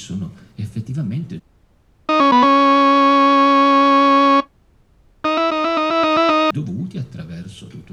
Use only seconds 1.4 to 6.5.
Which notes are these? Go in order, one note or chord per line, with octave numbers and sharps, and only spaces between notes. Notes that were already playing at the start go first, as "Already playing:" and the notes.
D#4
C#4
B3
C#4
D#4
E4
D#4
E4
D#4
E4
D#4
E4
D#4